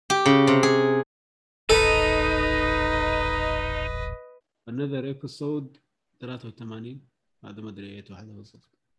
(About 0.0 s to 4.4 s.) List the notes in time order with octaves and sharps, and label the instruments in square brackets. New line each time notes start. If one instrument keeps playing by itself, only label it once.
[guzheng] G4
C#3
C3
G#4
[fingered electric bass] D#1 A1 [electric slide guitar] D#4 [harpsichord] A4 [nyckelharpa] B4 D#5